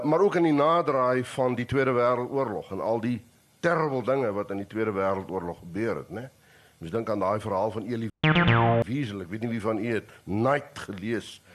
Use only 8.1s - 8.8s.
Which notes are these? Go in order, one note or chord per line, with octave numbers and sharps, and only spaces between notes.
D#3
F3
A#2